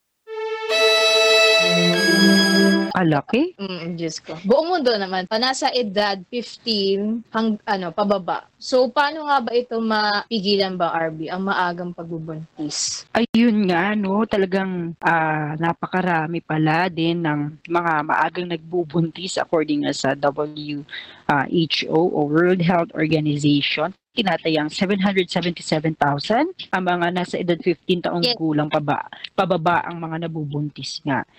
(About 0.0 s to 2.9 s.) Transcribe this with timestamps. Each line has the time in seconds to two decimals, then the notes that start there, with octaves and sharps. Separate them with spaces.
0.25 A4
0.70 E5 B6
1.58 F3 C#7
1.95 G3 E4 G#6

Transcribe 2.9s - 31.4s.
Napakalaki? Mm, Diyos ko. Buong mundo naman. Nasa edad 15 hang, ano, pababa. So, paano nga ba ito mapigilan ba, RB, ang maagang pagbubuntis? Ayun nga, no, talagang uh, napakarami pala din ng mga maagang nagbubuntis according sa WHO o World Health Organization tinatayang 777,000 ang mga nasa edad 15 taong yes. gulang paba, pababa ang mga nabubuntis nga.